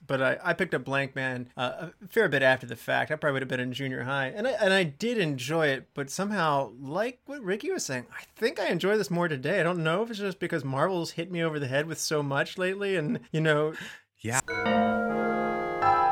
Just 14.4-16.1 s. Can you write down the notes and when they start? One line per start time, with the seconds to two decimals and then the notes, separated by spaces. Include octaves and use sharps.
14.48 G#2 E4 A#4 F#6 C#7
14.66 A3 C5 F5
15.08 D#3 F3 G#4
15.82 G5 G#5 B5 E6 A6